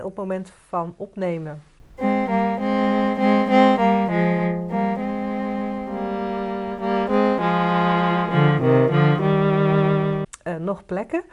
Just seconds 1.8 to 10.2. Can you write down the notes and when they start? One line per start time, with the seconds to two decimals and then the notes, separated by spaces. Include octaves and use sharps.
1.99 G#3 C4
2.29 G3 A#3
2.59 G#3 C4
3.19 G#3 C4
3.49 G#3 C4
3.79 G3 A#3
4.10 F3 G#3
4.70 G3 A#3
5.00 G#3 C4
5.90 G3 A#3
6.81 G3 A#3
7.10 G#3 C4
7.41 F3 G#3
8.31 D3 F3
8.61 C3 D#3
8.91 D3 F3
9.21 D#3 G3